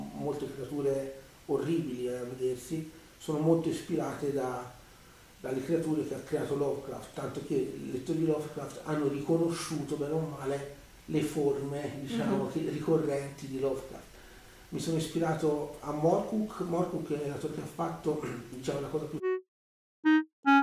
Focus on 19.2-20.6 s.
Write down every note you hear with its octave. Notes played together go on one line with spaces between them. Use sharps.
F#4
D#4
C#4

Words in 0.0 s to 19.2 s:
molte creature orribili a vedersi, sono molto ispirate da, dalle creature che ha creato Lovecraft, tanto che i lettori di Lovecraft hanno riconosciuto bene o male le forme diciamo, mm-hmm. ricorrenti di Lovecraft. Mi sono ispirato a Morcook, Morcook è l'autore che ha fatto, diciamo la cosa più